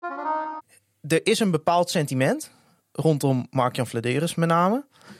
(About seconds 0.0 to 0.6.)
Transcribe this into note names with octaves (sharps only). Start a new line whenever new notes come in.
F4
C#4
D4
D#4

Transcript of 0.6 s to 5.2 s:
er is een bepaald sentiment rondom Mark-Jan Vladeris met name.